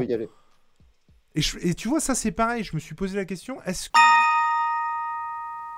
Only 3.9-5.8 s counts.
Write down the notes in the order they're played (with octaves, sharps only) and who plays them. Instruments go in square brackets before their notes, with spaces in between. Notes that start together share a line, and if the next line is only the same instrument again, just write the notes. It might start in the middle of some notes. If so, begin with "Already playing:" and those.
[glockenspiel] A#5 D#6 A#6 D#7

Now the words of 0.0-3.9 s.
Il veut y aller. Et, je- et tu vois, ça c'est pareil, je me suis posé la question est-ce